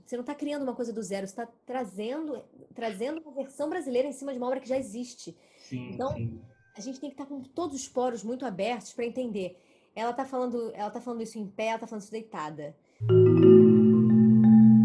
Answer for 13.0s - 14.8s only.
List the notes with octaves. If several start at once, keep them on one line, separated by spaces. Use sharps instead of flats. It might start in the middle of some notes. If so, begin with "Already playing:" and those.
Already playing: A2
E3 F#4
B3 E4
E4
A3 F#4
B2
A3
B2
A3
B2
A3
B2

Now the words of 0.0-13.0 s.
Você não está criando uma coisa do zero, você está trazendo, trazendo uma versão brasileira em cima de uma obra que já existe. Sim, então, sim. a gente tem que estar tá com todos os poros muito abertos para entender. Ela está falando, ela tá falando isso em pé, ela está falando isso deitada.